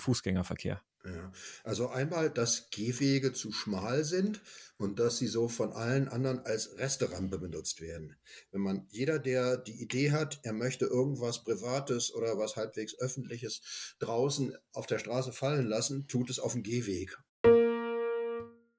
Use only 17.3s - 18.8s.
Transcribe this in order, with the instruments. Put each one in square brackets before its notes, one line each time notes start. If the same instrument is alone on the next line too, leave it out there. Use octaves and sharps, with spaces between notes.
[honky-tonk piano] A#3